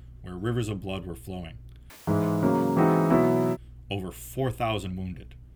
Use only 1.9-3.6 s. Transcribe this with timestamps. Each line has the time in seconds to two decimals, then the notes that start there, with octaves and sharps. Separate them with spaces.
2.07 G#2 E3 G#3
2.42 C#3 F#3 A#3
2.77 E3 G#3 C4 D#4 F#4
3.10 B2 F#3 B3 E4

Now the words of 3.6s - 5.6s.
Over 4,000 wounded.